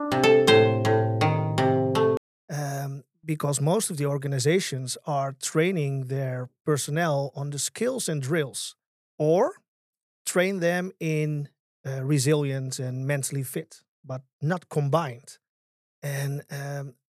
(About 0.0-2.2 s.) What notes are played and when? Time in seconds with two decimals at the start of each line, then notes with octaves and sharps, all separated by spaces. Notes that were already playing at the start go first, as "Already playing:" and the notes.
Already playing: D4
0.12 C3
0.23 A4
0.47 A2 C5
0.85 A2
1.21 D#3
1.58 C3
1.95 A3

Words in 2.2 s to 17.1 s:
Um, because most of the organizations are training their personnel on the skills and drills, or train them in uh, resilience and mentally fit, but not combined. And um,